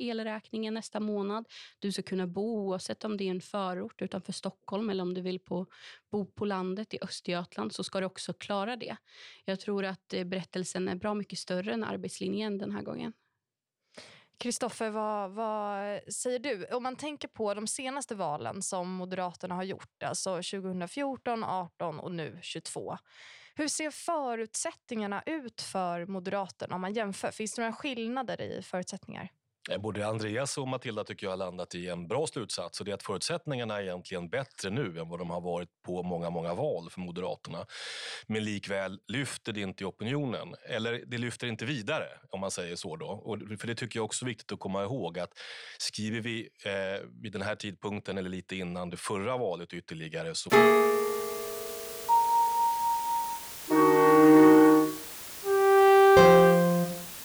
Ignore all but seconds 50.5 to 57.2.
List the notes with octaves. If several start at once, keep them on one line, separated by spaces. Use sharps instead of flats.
A3 A#3 G#4
A#5
D#3 D4 D#4 F#4
G4
F3 C5